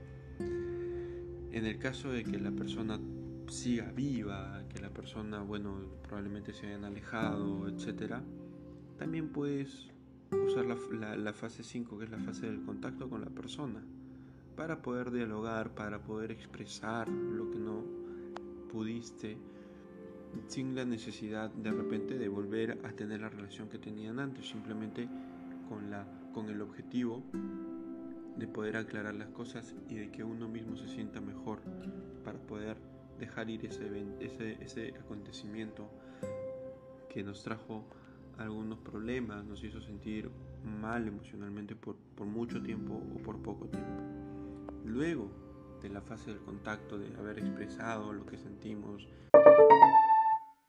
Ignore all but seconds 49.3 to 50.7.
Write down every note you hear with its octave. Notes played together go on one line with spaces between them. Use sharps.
D5
D5
A4
A#5
A5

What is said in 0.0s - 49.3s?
En el caso de que la persona siga viva, que la persona, bueno, probablemente se hayan alejado, etc., también puedes usar la, la fase 5, que es la fase del contacto con la persona, para poder dialogar, para poder expresar lo que no pudiste sin la necesidad de repente de volver a tener la relación que tenían antes, simplemente con, la, con el objetivo de poder aclarar las cosas y de que uno mismo se sienta mejor para poder dejar ir ese, ese, ese acontecimiento que nos trajo algunos problemas, nos hizo sentir mal emocionalmente por, por mucho tiempo o por poco tiempo. Luego de la fase del contacto, de haber expresado lo que sentimos,